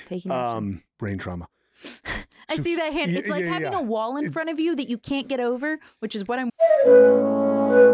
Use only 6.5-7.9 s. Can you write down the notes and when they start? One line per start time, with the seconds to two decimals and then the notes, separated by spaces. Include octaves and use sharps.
6.60 E5
6.69 D#5
6.76 C#5
6.83 A2 G#3 C#4 B4
7.68 B4